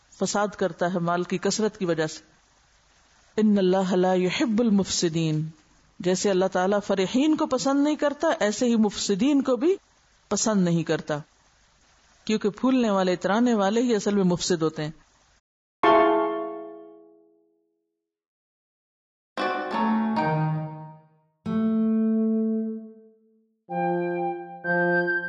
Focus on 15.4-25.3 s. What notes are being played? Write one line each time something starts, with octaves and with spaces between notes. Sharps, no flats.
E4 G#4 F5 A5 C6 C#6
C4 F#4 D5
F#3 A3 C#4 A4
D#3 D#4 G5
A3
F3 G5
F3 G6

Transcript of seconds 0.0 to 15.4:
فساد کرتا ہے مال کی کثرت کی وجہ سے۔ ان اللہ لا يحب المفسدین۔ جیسے اللہ تعالیٰ فرحین کو پسند نہیں کرتا، ایسے ہی مفسدین کو بھی پسند نہیں کرتا۔ کیونکہ پھولنے والے، اترانے والے ہی اصل میں مفسد ہوتے ہیں۔